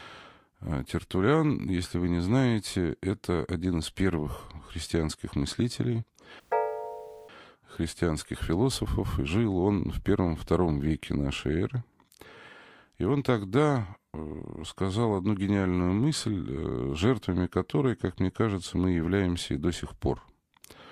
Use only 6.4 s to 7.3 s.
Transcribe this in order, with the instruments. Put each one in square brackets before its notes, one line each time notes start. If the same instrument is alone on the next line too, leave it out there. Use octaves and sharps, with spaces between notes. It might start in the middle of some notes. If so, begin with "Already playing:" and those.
[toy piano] A4 B4 D5 F5 G#5 A#5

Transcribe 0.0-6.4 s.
А Тертулиан, если вы не знаете, это один из первых христианских мыслителей,